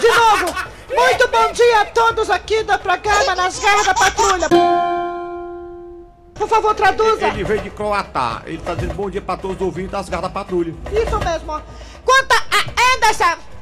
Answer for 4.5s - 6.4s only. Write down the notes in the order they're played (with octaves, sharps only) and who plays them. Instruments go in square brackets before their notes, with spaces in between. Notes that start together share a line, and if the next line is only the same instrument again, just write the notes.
[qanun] F4 G5